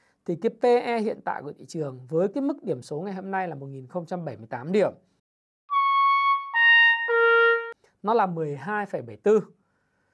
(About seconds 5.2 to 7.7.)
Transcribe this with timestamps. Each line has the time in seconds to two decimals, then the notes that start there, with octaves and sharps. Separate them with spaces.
5.71 C#6
6.55 A#5
7.10 A#4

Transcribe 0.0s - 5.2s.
thì cái PE hiện tại của thị trường với cái mức điểm số ngày hôm nay là 1078 điểm